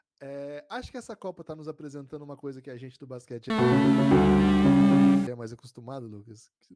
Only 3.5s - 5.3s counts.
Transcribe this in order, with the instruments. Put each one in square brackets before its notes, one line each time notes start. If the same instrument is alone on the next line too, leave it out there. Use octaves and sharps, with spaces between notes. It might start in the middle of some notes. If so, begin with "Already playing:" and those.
Already playing: [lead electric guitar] A3
[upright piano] B2
C#3
C#3
C#3
[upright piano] D2 D3 [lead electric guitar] G3
[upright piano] C#3
C#3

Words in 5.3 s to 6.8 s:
é mais acostumado, Lucas.